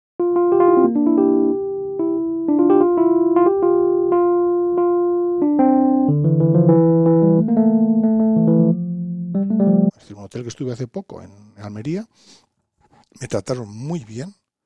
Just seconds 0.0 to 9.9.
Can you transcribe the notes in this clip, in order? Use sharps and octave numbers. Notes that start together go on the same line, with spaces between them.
F4
F4
G4
F4
E4
C4
A#3
D4
E4
G4
E4
D4
F4
G4
F4
E4
F4
G4
F4
F4
F4
D4
C4
D3
E3
E3
F3
E3
E3
G3
A3
A#3
A3
A3
A3
E3
E3
F3
G3
A3
G3
F3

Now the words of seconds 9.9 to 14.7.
Es decir, un hotel que estuve hace poco en Almería, me trataron muy bien.